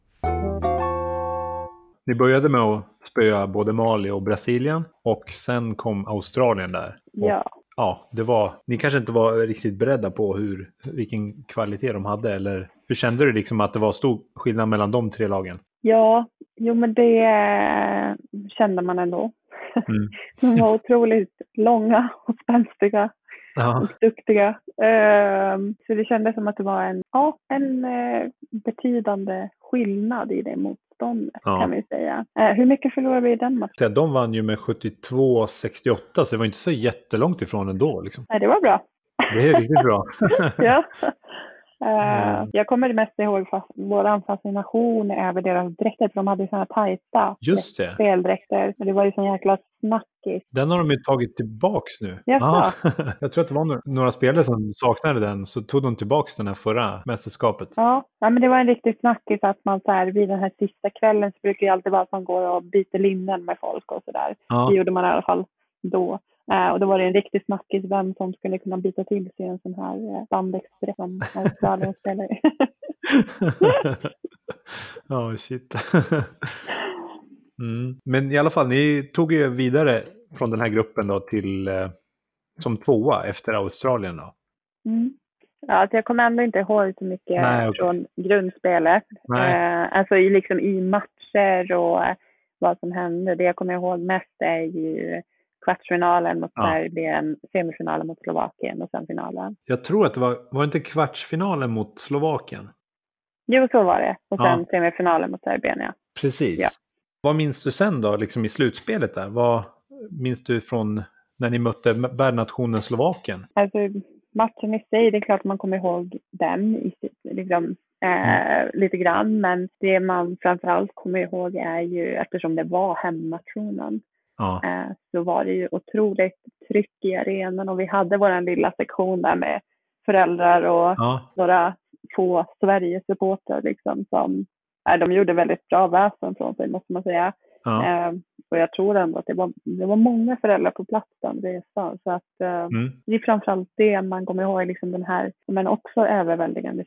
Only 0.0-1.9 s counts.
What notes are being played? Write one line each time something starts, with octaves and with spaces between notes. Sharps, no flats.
E2 F4 A4 F#5
G3
D4 F#4 C5 F5
F4 F#5 A5 C#6